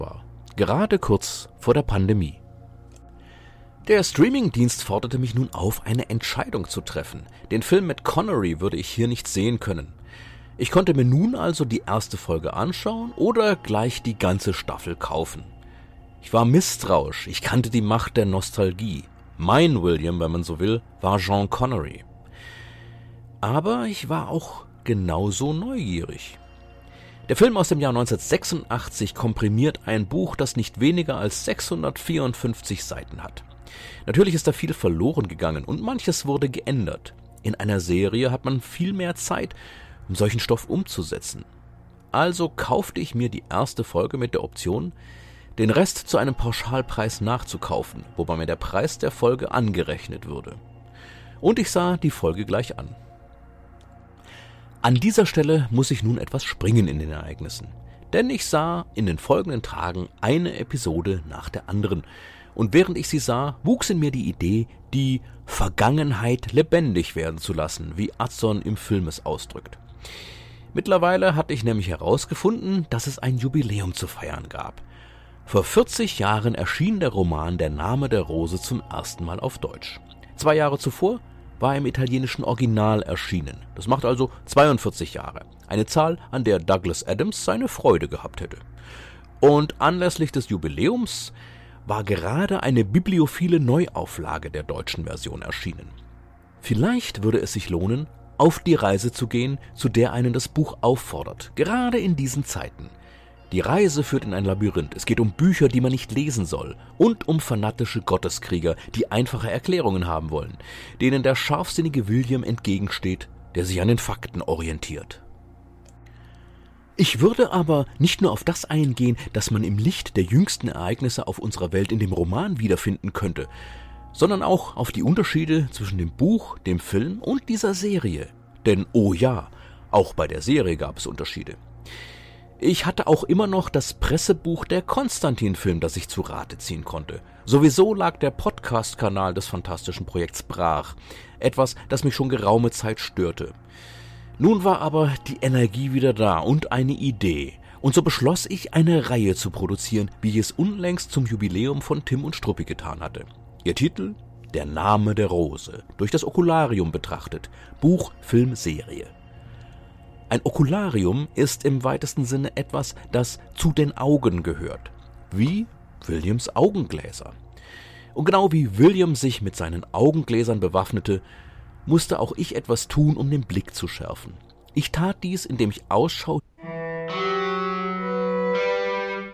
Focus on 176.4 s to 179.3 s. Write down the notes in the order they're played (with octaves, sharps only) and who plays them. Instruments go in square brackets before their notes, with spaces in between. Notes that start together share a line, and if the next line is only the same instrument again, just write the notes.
[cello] E3
[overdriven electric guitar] F#3 [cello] G4
[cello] B4
[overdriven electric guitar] G3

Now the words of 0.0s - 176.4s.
war. Gerade kurz vor der Pandemie. Der Streamingdienst forderte mich nun auf, eine Entscheidung zu treffen. Den Film mit Connery würde ich hier nicht sehen können. Ich konnte mir nun also die erste Folge anschauen oder gleich die ganze Staffel kaufen. Ich war misstrauisch, ich kannte die Macht der Nostalgie. Mein William, wenn man so will, war Jean Connery. Aber ich war auch genauso neugierig. Der Film aus dem Jahr 1986 komprimiert ein Buch, das nicht weniger als 654 Seiten hat. Natürlich ist da viel verloren gegangen und manches wurde geändert. In einer Serie hat man viel mehr Zeit, um solchen Stoff umzusetzen. Also kaufte ich mir die erste Folge mit der Option, den Rest zu einem Pauschalpreis nachzukaufen, wobei mir der Preis der Folge angerechnet würde. Und ich sah die Folge gleich an. An dieser Stelle muss ich nun etwas springen in den Ereignissen, denn ich sah in den folgenden Tagen eine Episode nach der anderen, und während ich sie sah, wuchs in mir die Idee, die Vergangenheit lebendig werden zu lassen, wie Adson im Film es ausdrückt. Mittlerweile hatte ich nämlich herausgefunden, dass es ein Jubiläum zu feiern gab. Vor 40 Jahren erschien der Roman Der Name der Rose zum ersten Mal auf Deutsch. Zwei Jahre zuvor war im italienischen Original erschienen. Das macht also 42 Jahre. Eine Zahl, an der Douglas Adams seine Freude gehabt hätte. Und anlässlich des Jubiläums war gerade eine bibliophile Neuauflage der deutschen Version erschienen. Vielleicht würde es sich lohnen, auf die Reise zu gehen, zu der einen das Buch auffordert, gerade in diesen Zeiten. Die Reise führt in ein Labyrinth. Es geht um Bücher, die man nicht lesen soll. Und um fanatische Gotteskrieger, die einfache Erklärungen haben wollen, denen der scharfsinnige William entgegensteht, der sich an den Fakten orientiert. Ich würde aber nicht nur auf das eingehen, das man im Licht der jüngsten Ereignisse auf unserer Welt in dem Roman wiederfinden könnte, sondern auch auf die Unterschiede zwischen dem Buch, dem Film und dieser Serie. Denn oh ja, auch bei der Serie gab es Unterschiede. Ich hatte auch immer noch das Pressebuch der Konstantin-Film, das ich zu Rate ziehen konnte. Sowieso lag der Podcast-Kanal des fantastischen Projekts brach. Etwas, das mich schon geraume Zeit störte. Nun war aber die Energie wieder da und eine Idee. Und so beschloss ich, eine Reihe zu produzieren, wie ich es unlängst zum Jubiläum von Tim und Struppi getan hatte. Ihr Titel? Der Name der Rose. Durch das Okularium betrachtet. Buch, Film, Serie. Ein Okularium ist im weitesten Sinne etwas, das zu den Augen gehört. Wie Williams Augengläser. Und genau wie William sich mit seinen Augengläsern bewaffnete, musste auch ich etwas tun, um den Blick zu schärfen. Ich tat dies, indem ich Ausschau